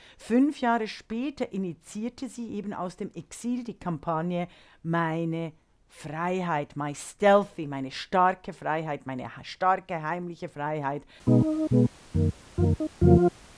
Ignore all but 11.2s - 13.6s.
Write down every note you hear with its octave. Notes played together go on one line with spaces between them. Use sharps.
B2 G#3 B3 D#4
B2 G#3 B3
F#2 D#3 A#3
F#2 D#3 F3 A#3 F4
D#4
F2 C#3 F3 F#3 A#3 F4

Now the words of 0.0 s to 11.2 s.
Fünf Jahre später initiierte sie eben aus dem Exil die Kampagne Meine Freiheit, my stealthy, meine starke Freiheit, meine starke heimliche Freiheit,